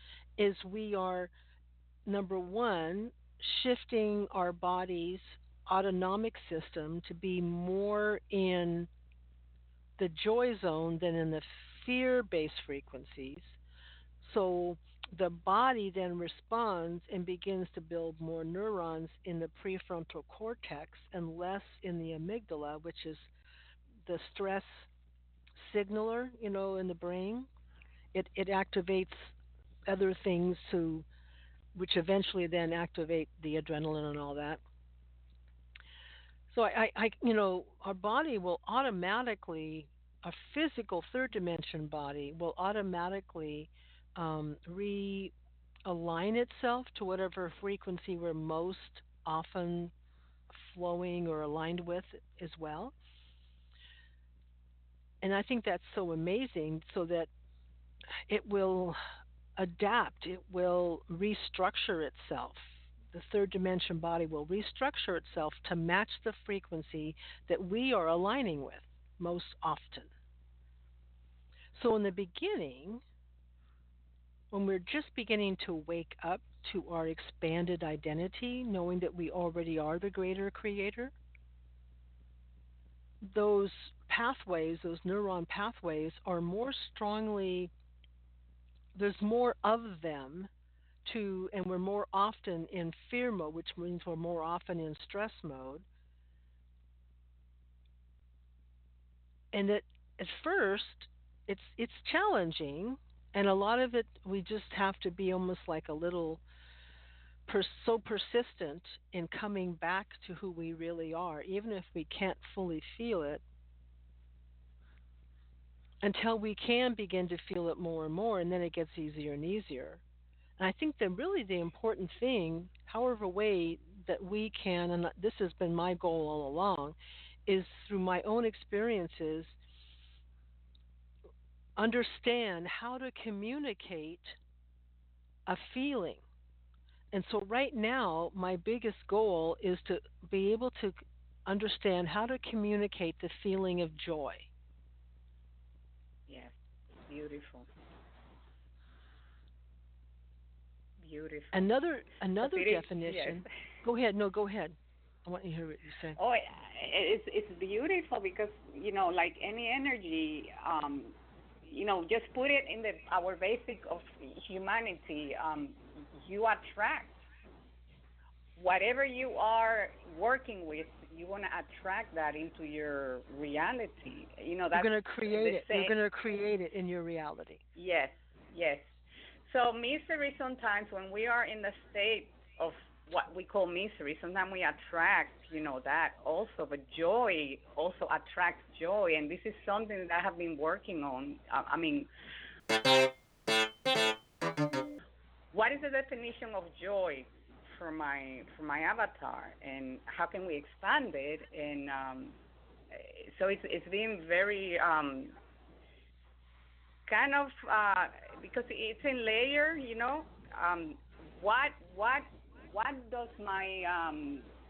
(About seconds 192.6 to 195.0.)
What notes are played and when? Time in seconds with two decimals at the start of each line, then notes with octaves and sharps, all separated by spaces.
192.69 A2 A3
192.85 C3 C4
193.47 A2 A3
193.85 C4
193.95 A2 A3
194.41 E2 E3
194.57 D3
194.73 C3